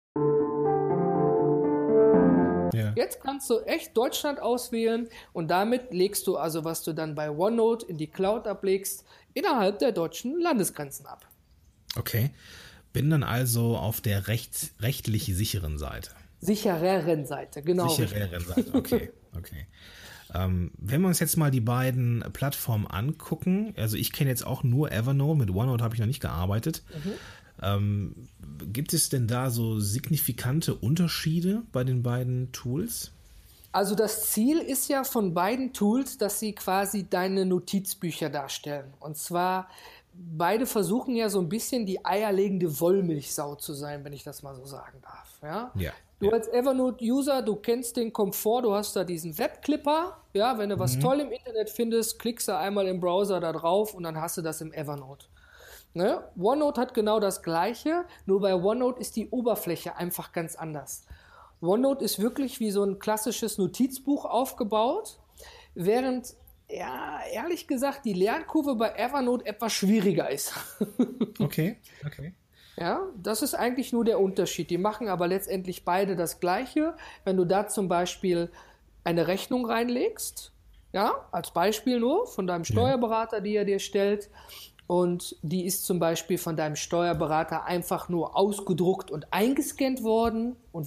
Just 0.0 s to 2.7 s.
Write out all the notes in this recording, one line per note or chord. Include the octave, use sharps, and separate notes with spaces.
D3
D3
G4
F3
D3
D3
D4
A3
F2
F3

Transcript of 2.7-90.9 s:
ja? Jetzt kannst du echt Deutschland auswählen und damit legst du also, was du dann bei OneNote in die Cloud ablegst, innerhalb der deutschen Landesgrenzen ab. Okay. Bin dann also auf der recht, rechtlich sicheren Seite. Sichereren Seite, genau. Sichereren Seite, okay, okay. Ähm, wenn wir uns jetzt mal die beiden Plattformen angucken, also ich kenne jetzt auch nur Evernote, mit OneNote habe ich noch nicht gearbeitet. Mhm. Ähm, gibt es denn da so signifikante Unterschiede bei den beiden Tools? Also das Ziel ist ja von beiden Tools, dass sie quasi deine Notizbücher darstellen. Und zwar beide versuchen ja so ein bisschen die eierlegende Wollmilchsau zu sein, wenn ich das mal so sagen darf. Ja. ja du ja. als Evernote-User, du kennst den Komfort, du hast da diesen Webclipper. Ja, wenn du was mhm. toll im Internet findest, klickst du einmal im Browser da drauf und dann hast du das im Evernote. Ne? OneNote hat genau das Gleiche, nur bei OneNote ist die Oberfläche einfach ganz anders. OneNote ist wirklich wie so ein klassisches Notizbuch aufgebaut, während ja, ehrlich gesagt, die Lernkurve bei Evernote etwas schwieriger ist. okay, okay. Ja, das ist eigentlich nur der Unterschied. Die machen aber letztendlich beide das Gleiche. Wenn du da zum Beispiel eine Rechnung reinlegst, ja, als Beispiel nur von deinem Steuerberater, die er dir stellt, und die ist zum Beispiel von deinem Steuerberater einfach nur ausgedruckt und eingescannt worden und